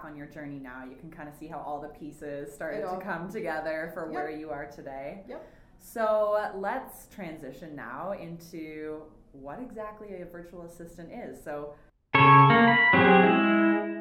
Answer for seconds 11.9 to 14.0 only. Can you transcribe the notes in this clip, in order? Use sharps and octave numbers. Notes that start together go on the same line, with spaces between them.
C#3 A4 C#5
A#3
B5
F#3 C4 G4 G#4
G#3 E4